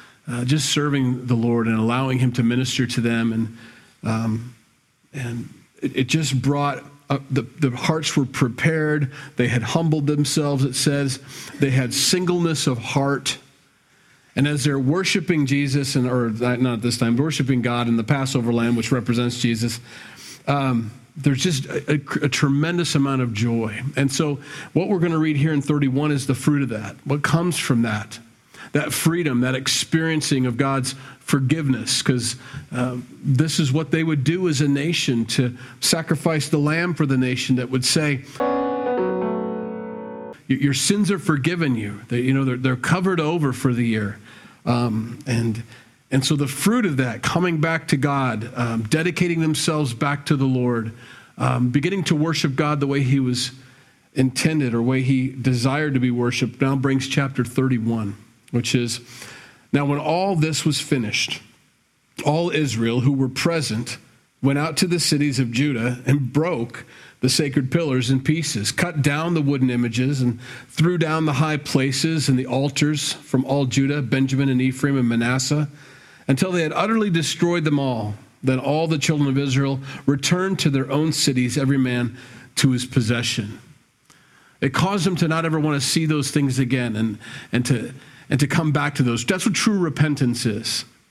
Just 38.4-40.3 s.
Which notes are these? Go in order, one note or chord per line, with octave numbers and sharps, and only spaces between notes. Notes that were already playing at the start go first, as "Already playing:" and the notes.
Already playing: B3 C#4 D4
B3
F#3
F#3
A3